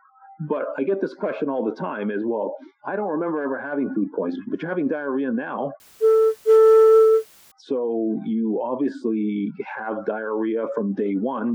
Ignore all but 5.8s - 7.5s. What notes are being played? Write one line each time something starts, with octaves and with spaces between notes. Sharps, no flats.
A4
A4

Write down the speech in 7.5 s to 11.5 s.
So you obviously have diarrhea from day one.